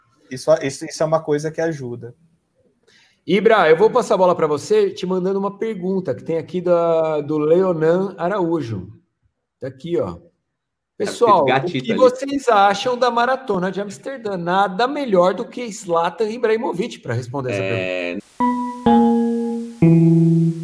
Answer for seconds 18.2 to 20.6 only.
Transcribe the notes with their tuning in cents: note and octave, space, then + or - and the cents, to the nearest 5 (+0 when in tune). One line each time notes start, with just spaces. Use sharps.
B3 +0 B5 -10
A#3 +0 G#5 +0
E3 +0 F4 +0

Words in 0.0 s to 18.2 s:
Isso, isso, isso é uma coisa que ajuda. Ibra, eu vou passar a bola para você, te mandando uma pergunta que tem aqui da, do Leonan Araújo. Tá aqui, ó. Pessoal, o que ali. vocês acham da maratona de Amsterdã? Nada melhor do que Zlatan Ibrahimovic para responder essa é, pergunta.